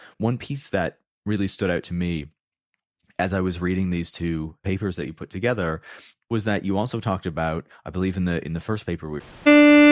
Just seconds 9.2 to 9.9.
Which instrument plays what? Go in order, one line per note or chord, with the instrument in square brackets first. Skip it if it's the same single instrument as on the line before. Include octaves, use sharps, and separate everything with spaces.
[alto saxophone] D4